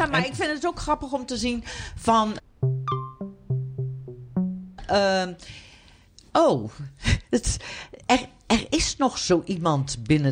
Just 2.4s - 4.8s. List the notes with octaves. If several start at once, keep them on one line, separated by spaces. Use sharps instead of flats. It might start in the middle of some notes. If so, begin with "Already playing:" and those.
C3
D6
C3 C6
G3
C3
C3
B2
F#3